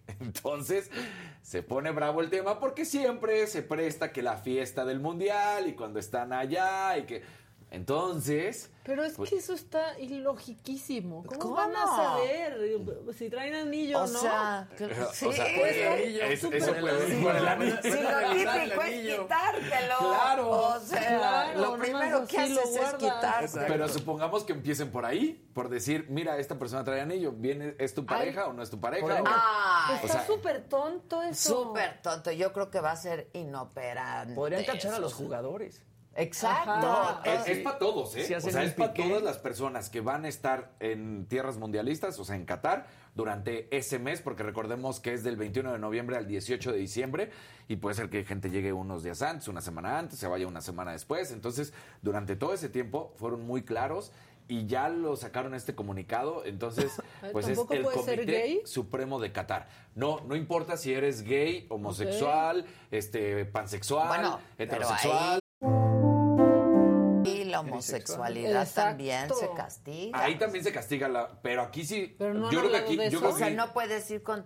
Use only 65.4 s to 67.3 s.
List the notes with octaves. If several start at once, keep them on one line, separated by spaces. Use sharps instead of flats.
A2 C4
D4
C4 E4
G3 D4